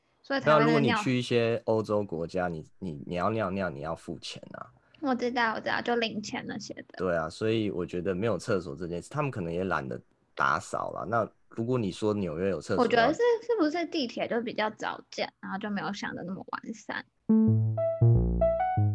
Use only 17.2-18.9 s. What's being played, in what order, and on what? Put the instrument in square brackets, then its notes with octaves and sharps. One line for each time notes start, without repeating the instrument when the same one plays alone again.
[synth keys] A3
A2
E5
A#2
A#1
E5
F#5
G#2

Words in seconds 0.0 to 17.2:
所以台湾如果你去一些欧洲国家，你你你要尿尿，你要付钱啊。我知道，我知道，就零钱那些的。对啊，所以我觉得没有厕所这件事，他们可能也懒得打扫了。那如果你说纽约有厕所，我觉得是是不是地铁就比较早建，然后就没有想的那么完善。